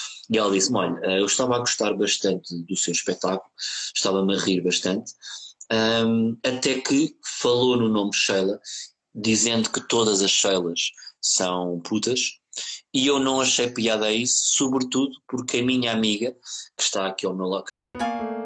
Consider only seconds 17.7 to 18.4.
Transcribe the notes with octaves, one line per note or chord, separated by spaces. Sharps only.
B3
A#3 D5 F5 G#5 C#6
A3